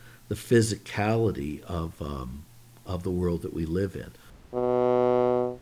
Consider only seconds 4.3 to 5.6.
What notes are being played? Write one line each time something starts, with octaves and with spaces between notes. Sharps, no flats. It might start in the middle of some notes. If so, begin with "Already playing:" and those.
B2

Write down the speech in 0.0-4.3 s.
the physicality of, um, of the world that we live in.